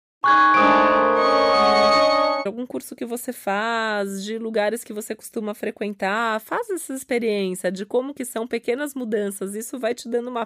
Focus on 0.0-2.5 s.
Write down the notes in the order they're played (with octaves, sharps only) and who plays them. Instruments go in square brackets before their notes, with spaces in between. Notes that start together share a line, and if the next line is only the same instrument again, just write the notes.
[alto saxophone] D#4 [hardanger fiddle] G#4 [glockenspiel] C#6 F#6 G#6
[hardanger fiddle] G#3 D4 [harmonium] A3 A#4 C5 [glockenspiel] D#6 D7
[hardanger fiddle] C#4 C#6 [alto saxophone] D#5
[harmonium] G#3 A3 F#5 [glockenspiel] D#6
[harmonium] D4